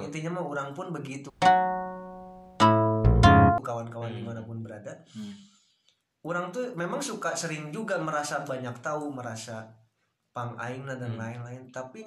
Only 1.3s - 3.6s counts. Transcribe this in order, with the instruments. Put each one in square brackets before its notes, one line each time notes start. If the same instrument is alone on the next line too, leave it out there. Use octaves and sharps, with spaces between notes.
[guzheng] F#3 F#4
A2 E4
[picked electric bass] A#1
[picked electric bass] F2 G#2 C#3 [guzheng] F4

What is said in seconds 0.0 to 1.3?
Hmm. intinya mah orang pun begitu